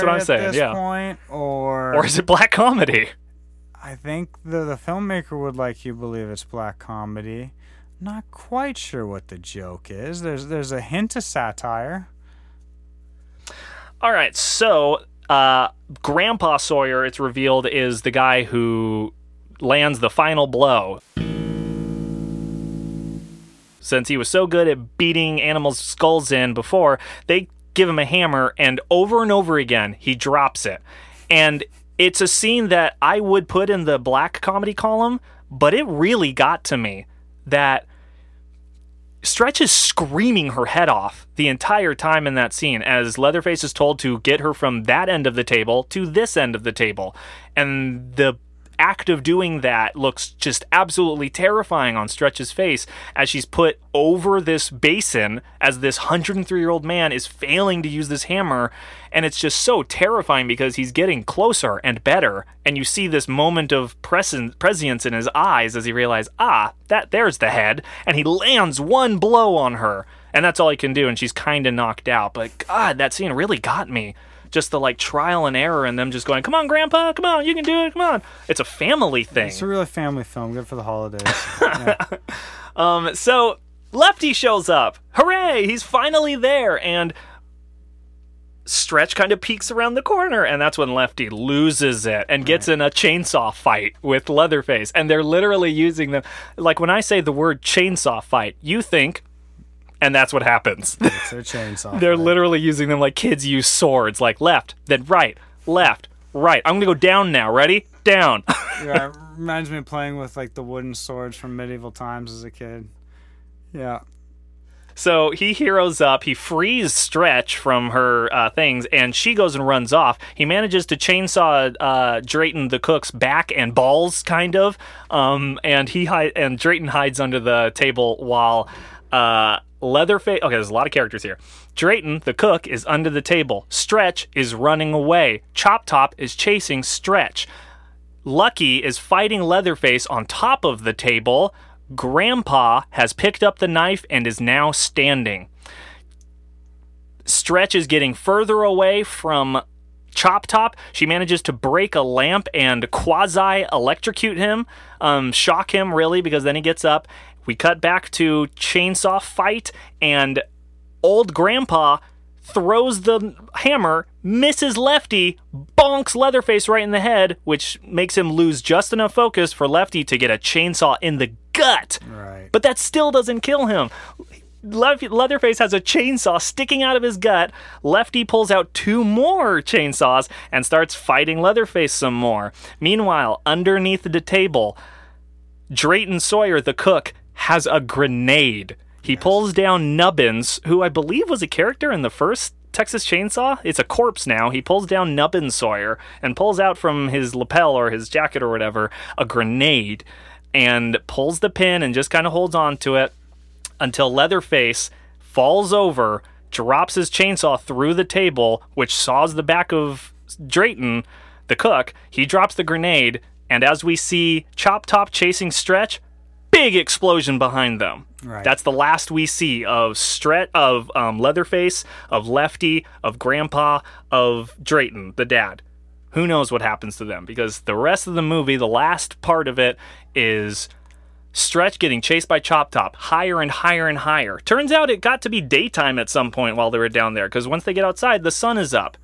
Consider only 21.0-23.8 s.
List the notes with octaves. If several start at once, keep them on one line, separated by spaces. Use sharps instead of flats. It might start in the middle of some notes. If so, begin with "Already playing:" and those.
A1 D#3